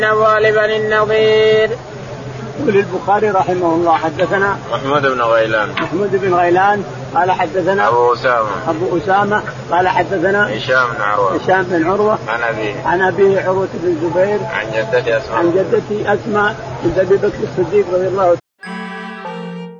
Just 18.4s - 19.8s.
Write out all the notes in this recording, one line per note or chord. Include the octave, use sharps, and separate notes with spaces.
F#3 A3 G4 B5 G#6
F3 A#4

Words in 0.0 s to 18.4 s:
اموال بني النضير. يقول البخاري رحمه الله حدثنا محمود بن غيلان محمود بن غيلان قال حدثنا أبو أسامة. أبو أسامة قال حدثنا هشام بن عروة. هشام بن عروة. عن أبيه. عن أبيه عروة بن الزبير. عن جدتي أسماء. عن جدتي أسماء بنت أبي بكر الصديق رضي الله